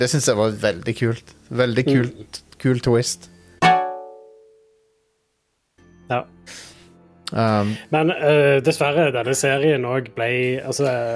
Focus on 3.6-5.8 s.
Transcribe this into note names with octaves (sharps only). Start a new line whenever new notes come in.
F#4 A4 C#5 D5 F#5 G#5